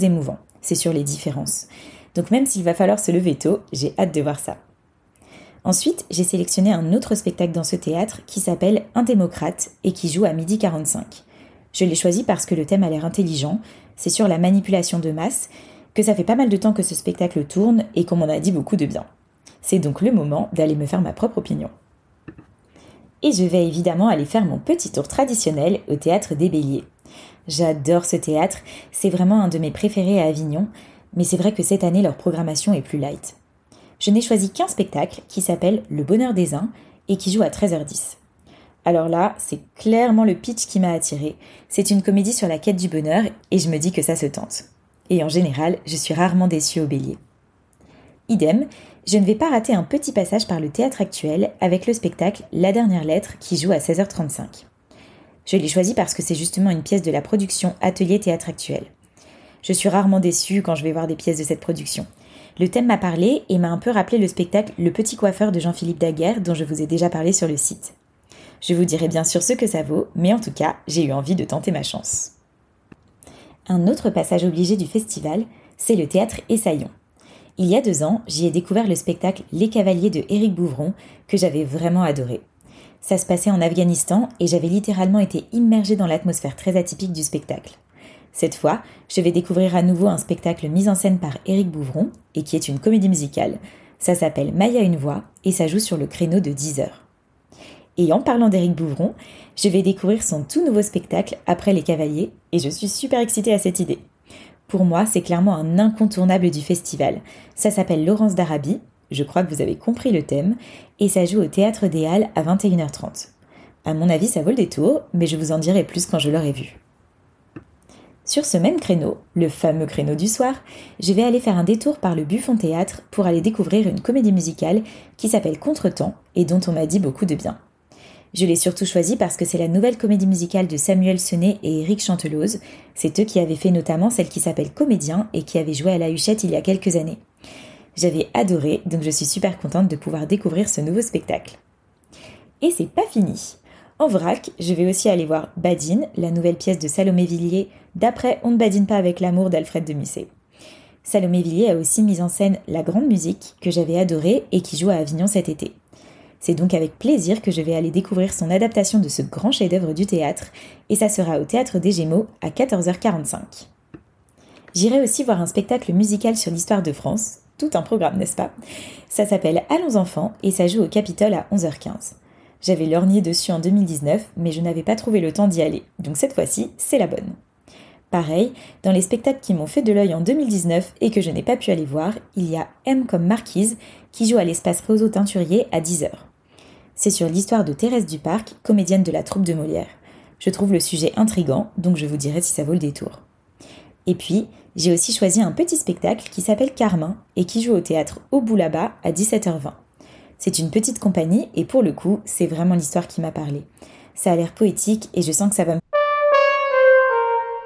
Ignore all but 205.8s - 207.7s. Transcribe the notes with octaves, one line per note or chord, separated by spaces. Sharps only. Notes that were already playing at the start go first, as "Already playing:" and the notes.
D5
C#5
C5
A#4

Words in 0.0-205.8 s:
émouvant. C'est sur les différences. Donc même s'il va falloir se lever tôt, j'ai hâte de voir ça. Ensuite, j'ai sélectionné un autre spectacle dans ce théâtre qui s'appelle Un démocrate et qui joue à midi 45. Je l'ai choisi parce que le thème a l'air intelligent, c'est sur la manipulation de masse, que ça fait pas mal de temps que ce spectacle tourne et qu'on m'en a dit beaucoup de bien. C'est donc le moment d'aller me faire ma propre opinion et je vais évidemment aller faire mon petit tour traditionnel au théâtre des Béliers. J'adore ce théâtre, c'est vraiment un de mes préférés à Avignon, mais c'est vrai que cette année leur programmation est plus light. Je n'ai choisi qu'un spectacle qui s'appelle Le Bonheur des uns et qui joue à 13h10. Alors là, c'est clairement le pitch qui m'a attiré. C'est une comédie sur la quête du bonheur et je me dis que ça se tente. Et en général, je suis rarement déçue au bélier. Idem, je ne vais pas rater un petit passage par le théâtre actuel avec le spectacle La dernière lettre qui joue à 16h35. Je l'ai choisi parce que c'est justement une pièce de la production Atelier Théâtre Actuel. Je suis rarement déçue quand je vais voir des pièces de cette production. Le thème m'a parlé et m'a un peu rappelé le spectacle Le Petit Coiffeur de Jean-Philippe Daguerre dont je vous ai déjà parlé sur le site. Je vous dirai bien sûr ce que ça vaut, mais en tout cas, j'ai eu envie de tenter ma chance. Un autre passage obligé du festival, c'est le théâtre Essaillon. Il y a deux ans, j'y ai découvert le spectacle Les Cavaliers de Éric Bouvron, que j'avais vraiment adoré. Ça se passait en Afghanistan et j'avais littéralement été immergée dans l'atmosphère très atypique du spectacle. Cette fois, je vais découvrir à nouveau un spectacle mis en scène par Éric Bouvron et qui est une comédie musicale. Ça s'appelle Maya une voix et ça joue sur le créneau de 10 heures. Et en parlant d'Éric Bouvron, je vais découvrir son tout nouveau spectacle Après les Cavaliers et je suis super excitée à cette idée. Pour moi, c'est clairement un incontournable du festival. Ça s'appelle Laurence d'Arabie, je crois que vous avez compris le thème, et ça joue au Théâtre des Halles à 21h30. À mon avis, ça vaut le détour, mais je vous en dirai plus quand je l'aurai vu. Sur ce même créneau, le fameux créneau du soir, je vais aller faire un détour par le Buffon Théâtre pour aller découvrir une comédie musicale qui s'appelle Contretemps et dont on m'a dit beaucoup de bien. Je l'ai surtout choisi parce que c'est la nouvelle comédie musicale de Samuel Senet et Eric Chanteloz. C'est eux qui avaient fait notamment celle qui s'appelle Comédien et qui avait joué à la Huchette il y a quelques années. J'avais adoré, donc je suis super contente de pouvoir découvrir ce nouveau spectacle. Et c'est pas fini. En vrac, je vais aussi aller voir Badine, la nouvelle pièce de Salomé Villiers, d'après On ne badine pas avec l'amour d'Alfred de Musset. Salomé Villiers a aussi mis en scène La Grande Musique, que j'avais adorée et qui joue à Avignon cet été. C'est donc avec plaisir que je vais aller découvrir son adaptation de ce grand chef-d'œuvre du théâtre, et ça sera au Théâtre des Gémeaux à 14h45. J'irai aussi voir un spectacle musical sur l'histoire de France, tout un programme, n'est-ce pas? Ça s'appelle Allons enfants et ça joue au Capitole à 11h15. J'avais lorgné dessus en 2019, mais je n'avais pas trouvé le temps d'y aller, donc cette fois-ci, c'est la bonne. Pareil, dans les spectacles qui m'ont fait de l'œil en 2019 et que je n'ai pas pu aller voir, il y a M comme Marquise qui joue à l'espace Roseau Teinturier à 10h. C'est sur l'histoire de Thérèse Duparc, comédienne de la troupe de Molière. Je trouve le sujet intrigant, donc je vous dirai si ça vaut le détour. Et puis, j'ai aussi choisi un petit spectacle qui s'appelle Carmin et qui joue au théâtre Au bout là-bas à 17h20. C'est une petite compagnie et pour le coup, c'est vraiment l'histoire qui m'a parlé. Ça a l'air poétique et je sens que ça va me